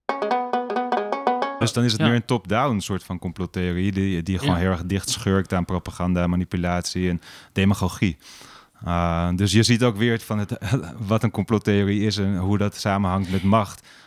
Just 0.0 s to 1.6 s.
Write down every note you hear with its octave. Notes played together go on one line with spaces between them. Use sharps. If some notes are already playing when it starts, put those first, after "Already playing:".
C#4
G#3
B3
B3
G#3
B3
B3
G#3
C#4
B3
C#4